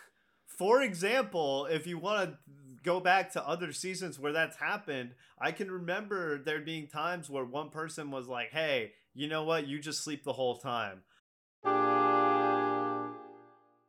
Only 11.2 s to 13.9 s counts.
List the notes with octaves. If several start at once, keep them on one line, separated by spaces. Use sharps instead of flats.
A#2 D4 G4 G#4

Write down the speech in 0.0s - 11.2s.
for example, if you want to go back to other seasons where that's happened, I can remember there being times where one person was like, "Hey, you know what? You just sleep the whole time.